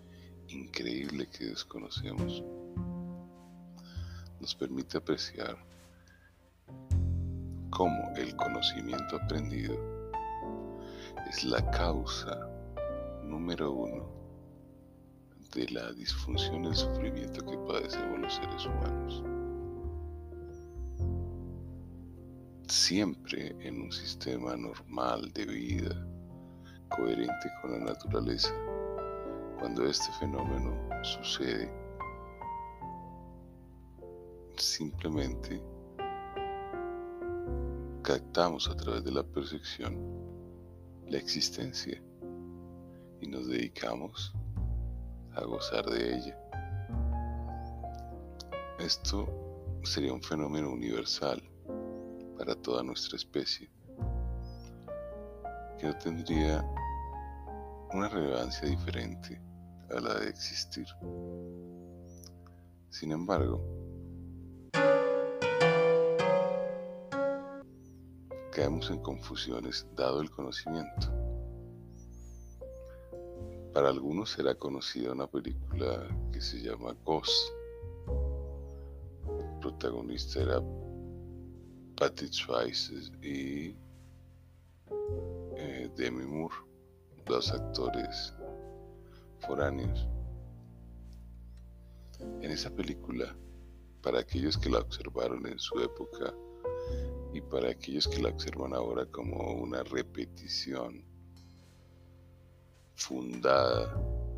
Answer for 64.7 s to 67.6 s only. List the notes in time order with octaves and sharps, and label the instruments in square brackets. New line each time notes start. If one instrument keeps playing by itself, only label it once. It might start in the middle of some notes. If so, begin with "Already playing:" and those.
[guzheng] C#4 D4 G#4 B4 C#5 D5
A#4 B4
E3 F#4 D5 F5 G5
F#3 G#4 C5
C#4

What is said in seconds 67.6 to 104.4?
caemos en confusiones dado el conocimiento. Para algunos será conocida una película que se llama Ghost. El protagonista era Patrick Swayze y eh, Demi Moore, dos actores foráneos. En esa película, para aquellos que la observaron en su época y para aquellos que la observan ahora como una repetición fundada